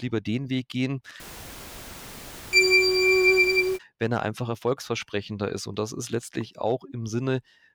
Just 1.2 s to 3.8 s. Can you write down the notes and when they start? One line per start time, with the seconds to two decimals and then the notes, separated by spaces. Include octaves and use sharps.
2.53 F#4 D7